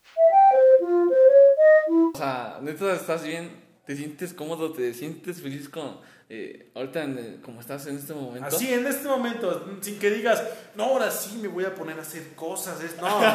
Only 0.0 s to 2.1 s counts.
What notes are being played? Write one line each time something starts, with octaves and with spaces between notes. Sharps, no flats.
E5
G5
C5
F4
C5
C#5
D#5
E4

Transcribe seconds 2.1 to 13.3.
sea, neta estás bien, te sientes cómodo, te sientes feliz con, eh, ahorita en el- como estás en este momento. Así, en este momento, sin que digas, no, ahora sí me voy a poner a hacer cosas. es- No,